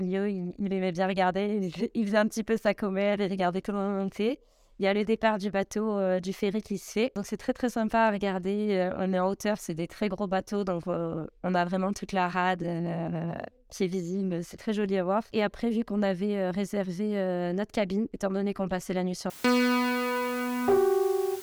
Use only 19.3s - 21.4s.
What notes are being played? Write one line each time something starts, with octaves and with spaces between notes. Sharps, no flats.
B3
F#4 G4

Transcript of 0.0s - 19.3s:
il, il, aimait bien regarder. Il, faisait un petit peu sa commère et regardait comment on montait. Il y a le départ du bateau, euh, du ferry qui se fait. Donc c'est très très sympa à regarder. Euh, on est en hauteur, c'est des très gros bateaux. Donc euh, on a vraiment toute la rade qui est visible. C'est très joli à voir. Et après, vu qu'on avait réservé notre cabine, étant donné qu'on passait la nuit sur